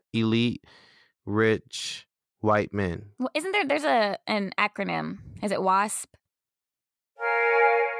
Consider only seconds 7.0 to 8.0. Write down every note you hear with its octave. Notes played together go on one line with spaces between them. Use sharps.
A#4 C#5 F5 G#5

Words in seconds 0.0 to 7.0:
Elite, rich, white men. well, isn't there there's a an acronym? Is it WASP?